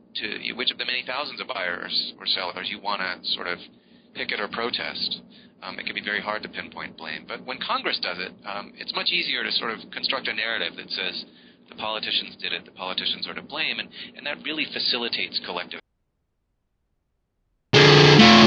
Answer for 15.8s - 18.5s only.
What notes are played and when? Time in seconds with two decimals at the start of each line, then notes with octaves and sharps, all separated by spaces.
17.74 D3 G#3
18.19 A3 F4